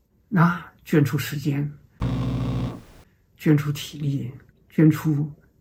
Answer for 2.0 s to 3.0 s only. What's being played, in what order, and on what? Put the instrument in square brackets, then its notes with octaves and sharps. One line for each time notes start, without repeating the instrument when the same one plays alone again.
[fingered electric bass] A#1 C3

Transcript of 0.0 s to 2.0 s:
那捐出时间，